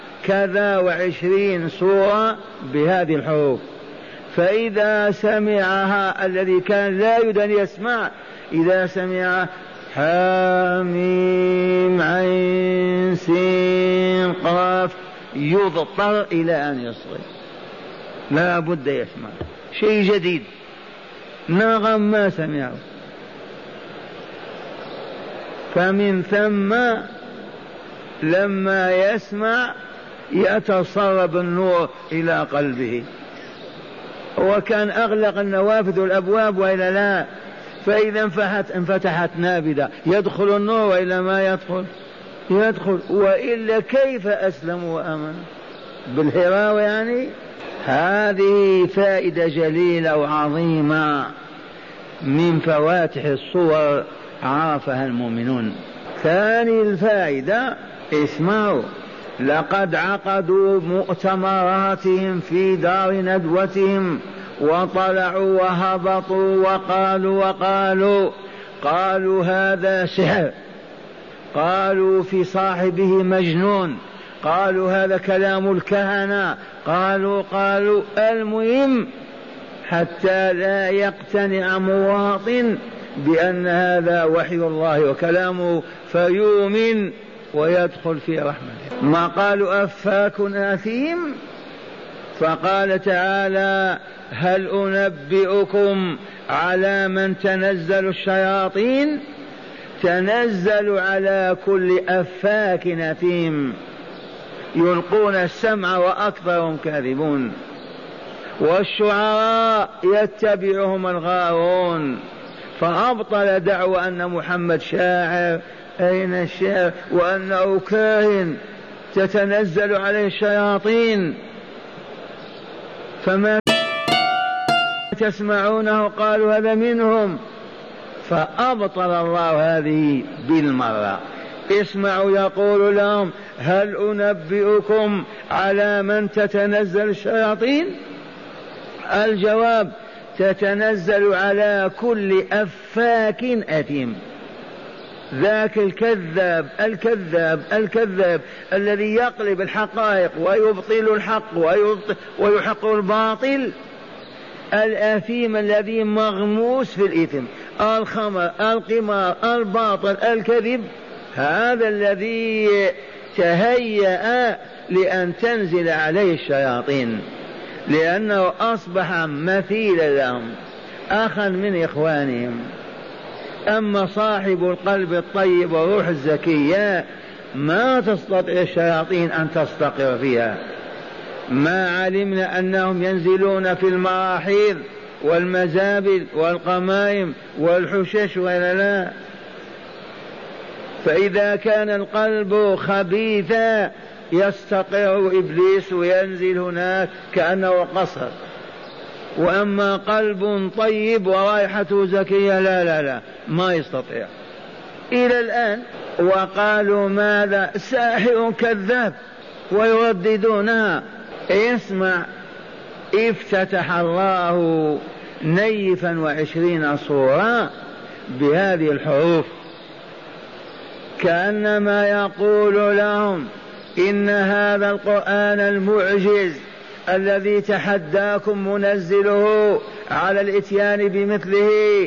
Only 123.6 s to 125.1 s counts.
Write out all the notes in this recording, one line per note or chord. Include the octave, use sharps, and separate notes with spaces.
D5 E5
F5 F#5
F5